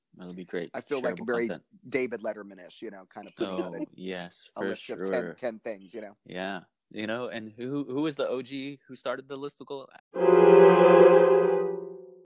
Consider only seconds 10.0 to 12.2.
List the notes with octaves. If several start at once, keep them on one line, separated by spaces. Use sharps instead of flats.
F3 F#3 G4 G#4 B4 C5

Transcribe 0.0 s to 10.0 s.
That'll be great. I feel like Shareable very content. David Letterman-ish. You know, kind of putting out Oh a, yes, a list sure. of 10, 10 things. You know. Yeah, you know, and who who was the OG who started the listicle?